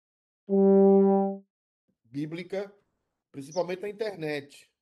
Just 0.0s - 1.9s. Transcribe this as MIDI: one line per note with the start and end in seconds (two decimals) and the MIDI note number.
0.50 1.33 55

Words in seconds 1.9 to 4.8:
bíblica, principalmente na internet.